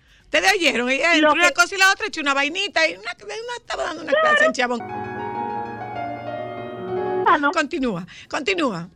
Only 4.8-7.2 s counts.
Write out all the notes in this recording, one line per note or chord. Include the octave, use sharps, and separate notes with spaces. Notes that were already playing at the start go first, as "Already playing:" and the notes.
Already playing: G#2 B2 F#5
G#5
G#2
G#5
G#2 A#5
A#3 G#5
G#5
A#2
G#5
A#2 F#5
D4 F5
D4
D#5
B2
A#2 D#5
F#3
F#4
D4 G#4
F#4